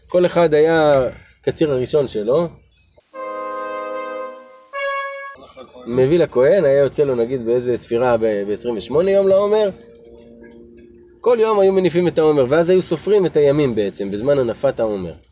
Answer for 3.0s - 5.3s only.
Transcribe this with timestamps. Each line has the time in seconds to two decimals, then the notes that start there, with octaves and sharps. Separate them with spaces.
3.12 G#3 B3 D#4 C5
4.73 C#5